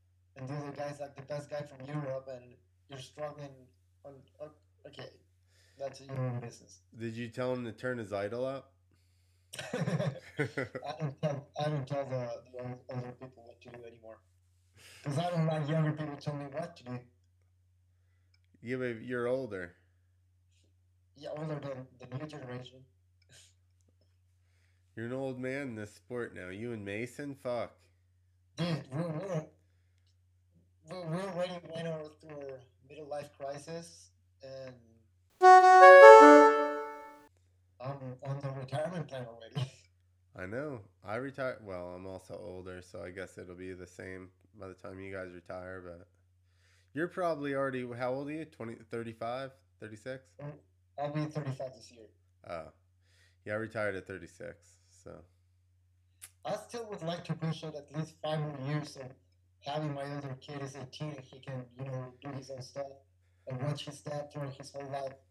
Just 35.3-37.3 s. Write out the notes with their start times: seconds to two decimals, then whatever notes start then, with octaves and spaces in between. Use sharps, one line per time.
35.42 F#4
35.62 F#4
35.82 C#5
36.02 A4
36.21 D4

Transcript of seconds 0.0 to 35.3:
and the other guy's like the best guy from Europe, and you're struggling on. Okay, that's your own business." Did you tell him to turn his idle up? I don't tell I don't tell the, the older people what to do anymore. Because I don't like younger people telling me what to do. yeah, but you're older. Yeah, older than the new generation. You're an old man in this sport now. You and Mason? Fuck. Dude, we're we're, already went over through our middle life crisis, and